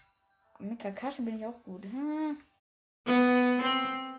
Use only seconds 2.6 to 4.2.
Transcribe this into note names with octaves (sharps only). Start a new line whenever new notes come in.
B3
C4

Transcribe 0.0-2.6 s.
Mit Kakashi bin ich auch gut. Hm,